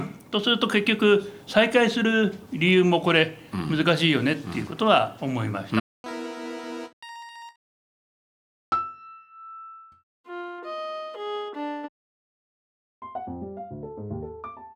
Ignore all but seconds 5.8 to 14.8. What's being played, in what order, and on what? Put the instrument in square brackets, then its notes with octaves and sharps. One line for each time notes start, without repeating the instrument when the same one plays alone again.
[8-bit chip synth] B3 E4 A#4
A#5
[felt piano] E6
[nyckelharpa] F4
D#5
G#4
D4
[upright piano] C6
F#5
F2
G3
F5
D2
A4
G#2
D#2
A4
D6
A5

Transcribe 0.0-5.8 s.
とすると結局再開する理由もこれ難しいよねっていうことは思いました。